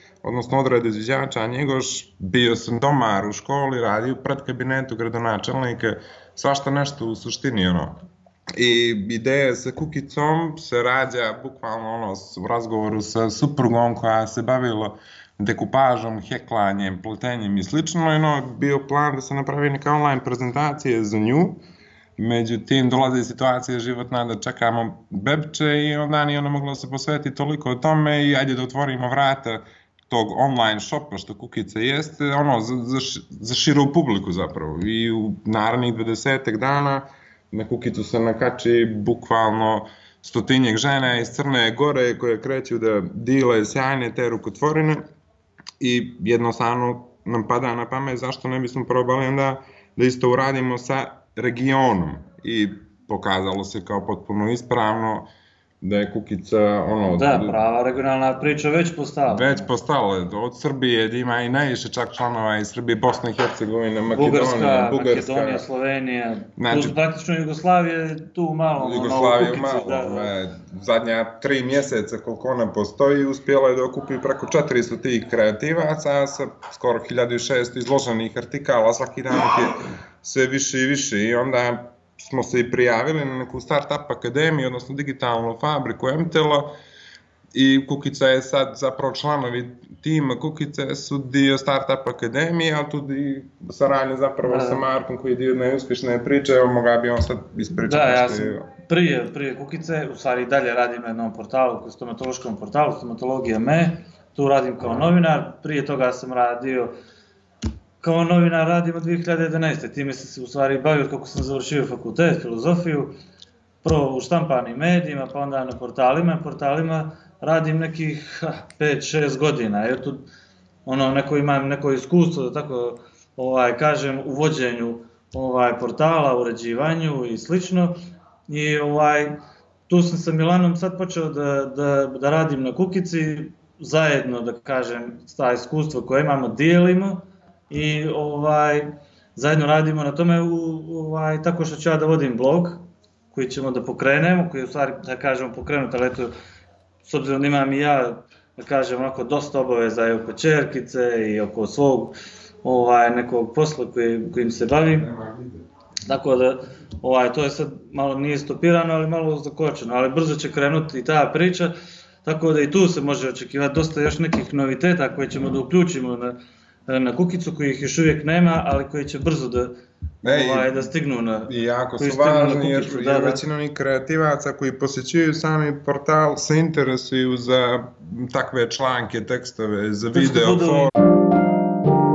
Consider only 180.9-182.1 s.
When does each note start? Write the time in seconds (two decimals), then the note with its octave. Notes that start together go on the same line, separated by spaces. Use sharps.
180.95 F3 G3 D4 D5 F5
181.32 D#4 F5
181.84 D3 F3 G4 A#4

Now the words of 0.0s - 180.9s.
odnosno odrade izviđača Njegoš, bio sam domar u školi, radio pred kabinetu gradonačelnika, svašta nešto u suštini, ono, I ideja sa kukicom se rađa bukvalno ono u razgovoru sa suprugom koja se bavila dekupažom, heklanjem, pletenjem i slično. I no, bio plan da se napravi neka online prezentacija za nju. Međutim, dolaze situacije životna da čekamo bebče i onda nije ona mogla da se posveti toliko o tome i ajde da otvorimo vrata tog online shopa što Kukica jeste, ono, za, za, za širu publiku zapravo. I u naravnih 20 dana na kukicu se nakači bukvalno stotinjeg žene iz Crne Gore koje kreću da dile sjajne te rukotvorine i jednostavno nam pada na pamet zašto ne bismo probali onda da isto uradimo sa regionom. I pokazalo se kao potpuno ispravno da je Kukica ono... Da, prava regionalna priča već postala. Već postala, od Srbije da ima i najviše čak članova iz Srbije, Bosna i Hercegovina, Makedonija, Bugarska, Bugarska Makedonija, Slovenija, znači, tu praktično Jugoslavije tu malo. Jugoslavije ono, malo, da, da. zadnja tri mjeseca koliko ona postoji, uspjela je da okupi preko 400 tih kreativaca sa skoro 1600 izloženih artikala, svaki dan je sve više i više i onda smo se i prijavili na neku startup akademiju, odnosno digitalnu fabriku MTL-a i Kukica je sad zapravo članovi tima Kukice su dio startup akademije, ali tudi saradnje zapravo da. sa Markom koji je dio najuspješne priče, evo moga bi on sad ispričati. Da, ja sam prije, prije Kukice, u stvari dalje radim na jednom portalu, stomatološkom portalu, stomatologija me, tu radim kao novinar, prije toga sam radio kao novinar radim od 2011. Time sam se u stvari bavio kako sam završio fakultet, filozofiju, prvo u štampanim medijima, pa onda na portalima. Portalima radim nekih 5-6 godina. Jer tu ono, neko imam neko iskustvo, da tako ovaj, kažem, u vođenju ovaj, portala, uređivanju i slično. I ovaj, tu sam sa Milanom sad počeo da, da, da radim na kukici, zajedno, da kažem, sta iskustvo koje imamo, dijelimo, i ovaj, zajedno radimo na tome u, ovaj, tako što ću ja da vodim blog koji ćemo da pokrenemo, koji je u stvari, da kažemo, pokrenut, ali eto, s obzirom da imam i ja, da kažem, onako dosta obaveza i oko čerkice i oko svog ovaj, nekog posla koji, kojim se bavim. Tako da, ovaj, to je sad malo nije stopirano, ali malo zakočeno, ali brzo će krenuti ta priča, tako da i tu se može očekivati dosta još nekih noviteta koje ćemo da uključimo na, na kukicu kojih još uvijek nema, ali koji će brzo da, i- ovaj, da stignu na... I jako koji su važni jer, kukicu, jer da, da. većina onih kreativaca koji posjećuju sami portal se interesuju za takve članke, tekstove, za Video, formu.